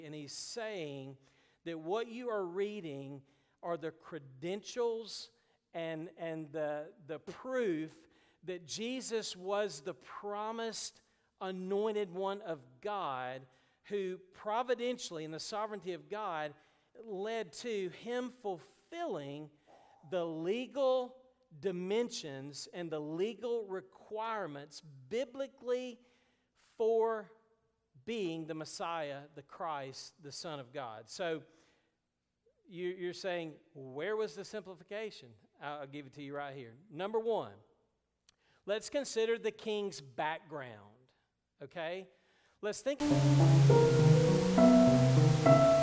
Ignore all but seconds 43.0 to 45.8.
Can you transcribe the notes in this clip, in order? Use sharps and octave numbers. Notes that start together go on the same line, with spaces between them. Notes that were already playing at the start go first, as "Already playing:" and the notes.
Already playing: D4
C#3
E3
C3 A#4
D#3
B4
F#3
B3 E5
C3
D#3
C#3 E5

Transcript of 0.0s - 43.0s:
and he's saying that what you are reading are the credentials and, and the, the proof that Jesus was the promised anointed one of God who providentially, in the sovereignty of God, led to him fulfilling the legal dimensions and the legal requirements biblically for being the Messiah, the Christ, the Son of God. So you're saying, where was the simplification? I'll give it to you right here. Number one, let's consider the king's background, okay? Let's think